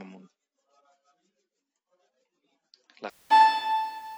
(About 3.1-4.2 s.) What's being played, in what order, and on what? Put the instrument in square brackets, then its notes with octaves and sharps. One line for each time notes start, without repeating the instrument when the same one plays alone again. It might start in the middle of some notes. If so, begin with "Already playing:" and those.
[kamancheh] A5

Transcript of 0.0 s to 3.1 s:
mundo. La